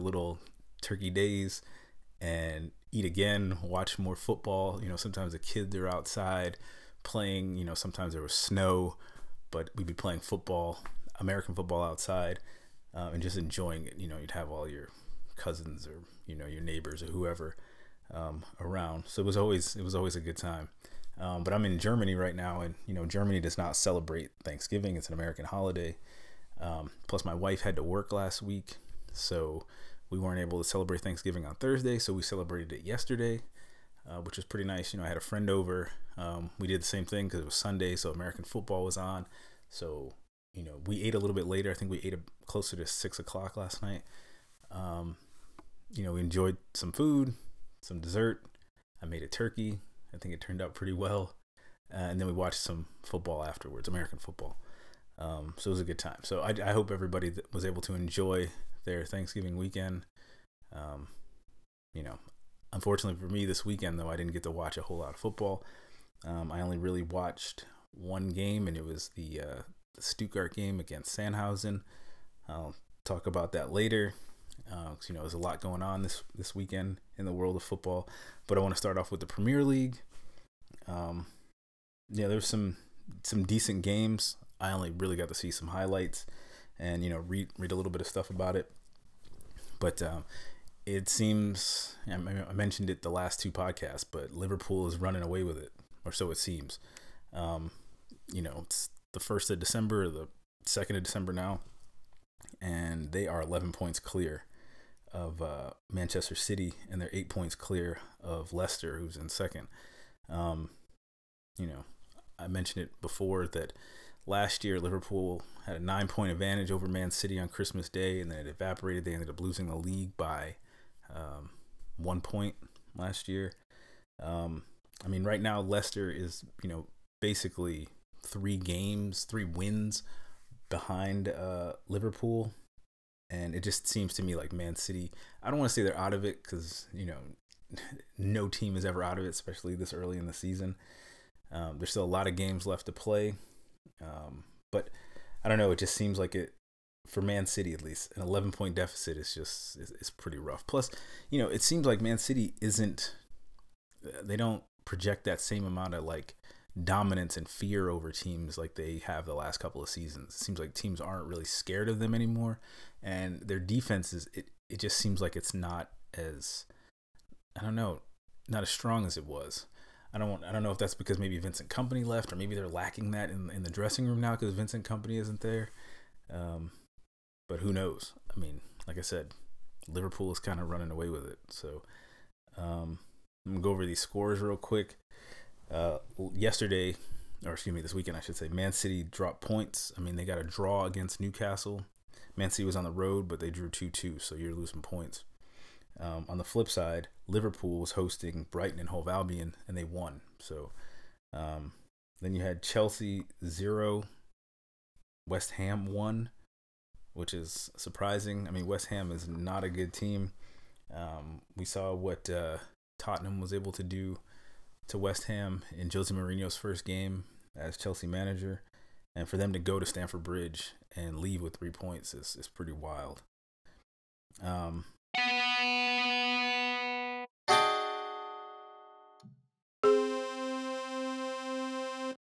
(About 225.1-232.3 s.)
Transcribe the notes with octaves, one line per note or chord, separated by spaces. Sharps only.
B4 F#5
D4 F#4 G#4 D#5 G5 A5
C4 G#4 C5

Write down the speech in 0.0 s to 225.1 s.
little turkey daze and eat again, watch more football. You know, sometimes the kids are outside playing, you know, sometimes there was snow, but we'd be playing football, American football outside, uh, and just enjoying it. You know, you'd have all your cousins or, you know, your neighbors or whoever um, around. So it was always, it was always a good time. Um, but I'm in Germany right now, and you know Germany does not celebrate Thanksgiving. It's an American holiday. Um, plus, my wife had to work last week, so we weren't able to celebrate Thanksgiving on Thursday, so we celebrated it yesterday, uh, which was pretty nice. You know, I had a friend over. Um, we did the same thing because it was Sunday, so American football was on. So, you know, we ate a little bit later. I think we ate a, closer to six o'clock last night. Um, you know, we enjoyed some food, some dessert. I made a turkey. I think it turned out pretty well. Uh, and then we watched some football afterwards, American football. Um, so it was a good time. So I, I hope everybody was able to enjoy their Thanksgiving weekend. Um, you know, unfortunately for me this weekend though, I didn't get to watch a whole lot of football. Um, I only really watched one game, and it was the, uh, the Stuttgart game against Sandhausen. I'll talk about that later. Uh, you know, there's a lot going on this this weekend in the world of football. But I want to start off with the Premier League. Um, yeah, there's some some decent games. I only really got to see some highlights and you know read read a little bit of stuff about it. But um, it seems I mentioned it the last two podcasts, but Liverpool is running away with it, or so it seems. Um, you know, it's the first of December, the second of December now, and they are 11 points clear of uh, Manchester City, and they're eight points clear of Leicester, who's in second. Um, you know, I mentioned it before that last year Liverpool had a nine point advantage over Man City on Christmas Day, and then it evaporated. They ended up losing the league by um, one point last year. Um, I mean, right now Leicester is you know basically three games, three wins behind uh, Liverpool, and it just seems to me like Man City. I don't want to say they're out of it because you know no team is ever out of it, especially this early in the season. Um, there's still a lot of games left to play, um, but I don't know. It just seems like it for Man City at least an 11 point deficit is just is, is pretty rough. Plus, you know, it seems like Man City isn't. They don't project that same amount of like dominance and fear over teams like they have the last couple of seasons. It seems like teams aren't really scared of them anymore, and their defense is it. It just seems like it's not as I don't know, not as strong as it was. I don't I don't know if that's because maybe Vincent Kompany left or maybe they're lacking that in in the dressing room now because Vincent Kompany isn't there. Um, but who knows? I mean, like I said, Liverpool is kind of running away with it. So um, I'm gonna go over these scores real quick. Uh, yesterday, or excuse me, this weekend I should say, Man City dropped points. I mean, they got a draw against Newcastle. Man City was on the road, but they drew 2 2, so you're losing points. Um, on the flip side, Liverpool was hosting Brighton and Hove Albion, and they won. So Um, then you had Chelsea zero, West Ham one, which is surprising. I mean, West Ham is not a good team. Um, we saw what uh, Tottenham was able to do to West Ham in Jose Mourinho's first game as Chelsea manager, and for them to go to Stamford Bridge and leave with three points is is pretty wild. Um,